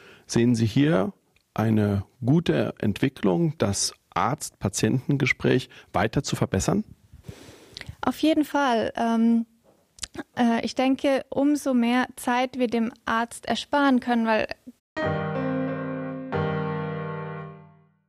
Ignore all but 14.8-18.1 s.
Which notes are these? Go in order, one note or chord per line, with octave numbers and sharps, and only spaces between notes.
D#4
G2 D#3 D4
C4
C4
G2 D#3